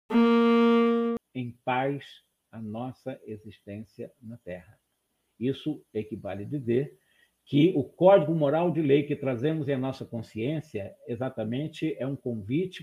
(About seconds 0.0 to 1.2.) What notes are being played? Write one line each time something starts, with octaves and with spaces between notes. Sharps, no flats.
A#3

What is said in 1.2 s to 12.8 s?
em paz a nossa existência na Terra. Isso equivale a dizer que o código moral de lei que trazemos em nossa consciência exatamente é um convite